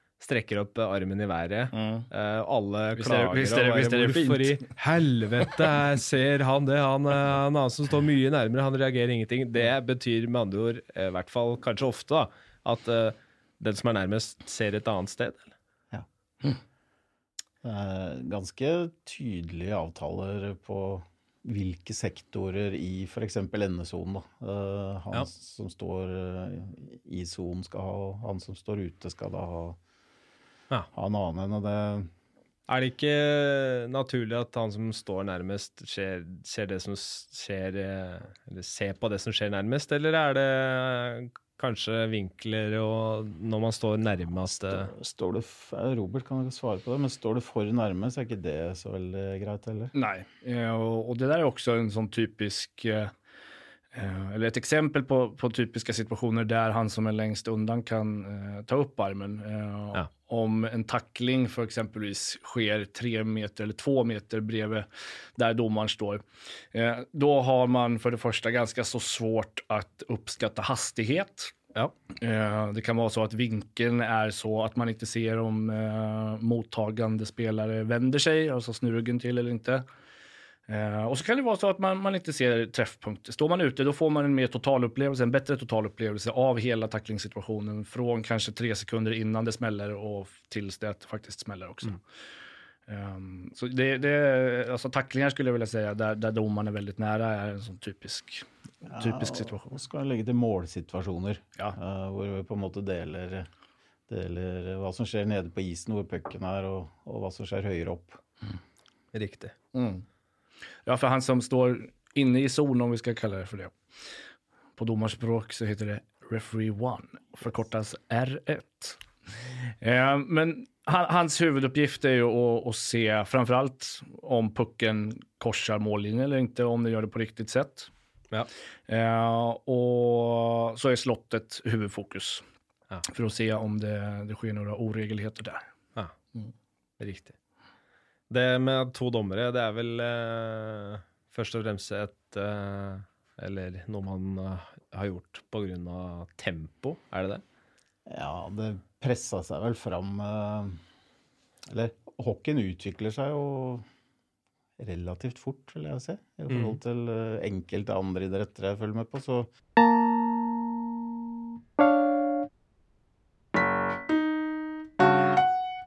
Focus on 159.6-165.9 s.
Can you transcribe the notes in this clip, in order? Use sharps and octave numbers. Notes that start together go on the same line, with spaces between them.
A#3 A5 A#5
D4 C#5 F5
F#1 B6
D#4
G2 C#3 F#4
F#5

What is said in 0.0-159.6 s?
strekker opp eh, armen i været. Eh, alle er klager visst er det- og bare, Hvorfor i helvete ser han det? Han, eh, han annen som står mye nærmere, han reagerer ingenting. Det betyr med andre ord, i hvert fall kanskje ofte, da, at uh, den som er nærmest, ser et annet sted. Eller? Ja. Er ganske tydelige avtaler på hvilke sektorer i f.eks. endesonen. Han Ja. som står i sonen skal ha, han som står ute skal da ha, Ja. ha en annen enn det Er det ikke naturlig at han som står nærmest, ser, ser det som skjer eh, Eller ser på det som skjer nærmest, eller er det kanskje vinkler og når man står nærme at eh, Står det, eh, Robert kan ikke svare på det, men står du for nærme, så er ikke det så veldig greit heller. Nei, og, det der er også en sånn typisk, eh, eh, eller et eksempel på, på typiske situasjoner der han som er lengst undan kan eh, ta opp armen. Eh, Ja. Om en tackling för exempelvis sker tre meter eller två meter bredvid där domaren står. Eh, då har man för det första ganska så svårt att uppskatta hastighet. Ja. Eh, Det kan vara så att vinkeln är så att man inte ser om eh, mottagande spelare vänder sig, alltså snurrar ryggen till eller inte. Eh, och så kan det vara så att man, man inte ser träffpunkter. Står man ute då får man en mer totalupplevelse, en bättre totalupplevelse av hela tacklingssituationen från kanske tre sekunder innan det smäller och tills det faktiskt smäller också. Ehm, så det, det, alltså tacklingar skulle jag vilja säga, där, där domaren är väldigt nära, är en sån typisk, typisk situation. Og så skal jeg legge til målsituasjoner, Ja. uh, hvor vi på en måte deler, deler hva som skjer nede på isen, hvor pucken er, og, og hva som skjer høyere opp. Riktig. Mm. Ja, for han som står inne i sonen, om vi skal kalla det for det. På domarspråk så heter det referee one, forkortes R1. Eh, men han, hans huvuduppgift er jo å, å se framförallt om pucken korser mållinjen eller ikke, om den gjør det på riktig sett. Ja. Eh, og så er slottet huvudfokus. Ja. for å se om det, det skjer noen uregelheter der. Ja, riktig. Det med to dommere, det er vel eh, først og fremst et eh, Eller noe man eh, har gjort pga. tempo, er det det? Ja, det pressa seg vel fram eh, Eller hockeyen utvikler seg jo relativt fort, vil jeg si. I forhold til eh, enkelte andre idretter jeg følger med på, så,